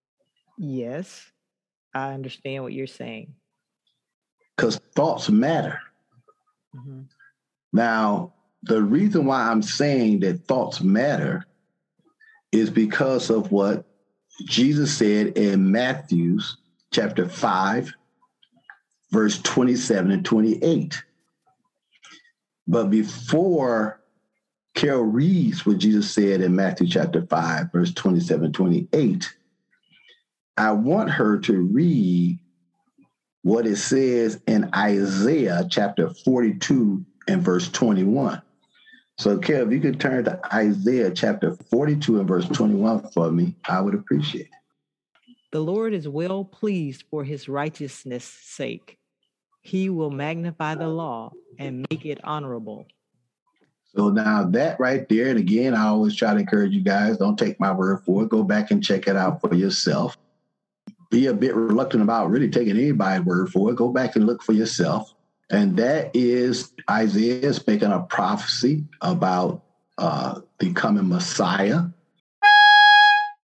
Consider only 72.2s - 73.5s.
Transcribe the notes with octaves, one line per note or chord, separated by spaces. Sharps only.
G#5